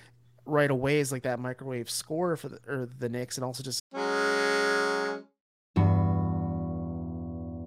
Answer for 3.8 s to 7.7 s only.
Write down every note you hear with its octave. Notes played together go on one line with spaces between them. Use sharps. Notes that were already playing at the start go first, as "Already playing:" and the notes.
F#3 G#3 C#4
E2 G2 F#4